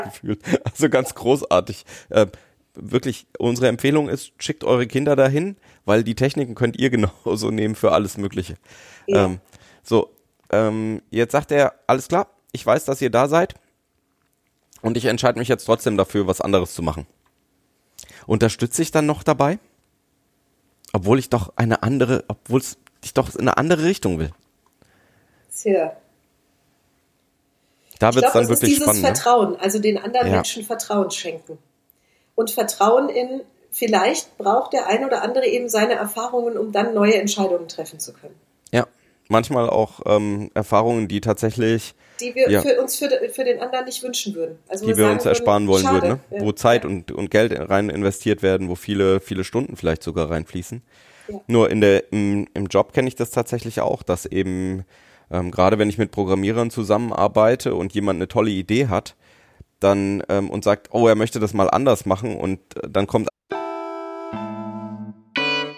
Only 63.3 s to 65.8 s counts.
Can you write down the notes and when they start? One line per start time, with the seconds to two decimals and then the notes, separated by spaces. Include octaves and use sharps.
63.52 E4 G4 F#5 A5
64.33 A2 G#3 A5
65.37 D3 C#4 B4 F#5